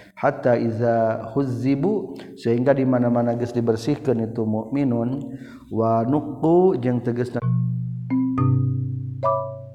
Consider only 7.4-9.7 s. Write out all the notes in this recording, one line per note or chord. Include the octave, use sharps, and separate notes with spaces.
B2 F3
C4
G#2 C3 D4 D#6
C#5 E5 B5 D6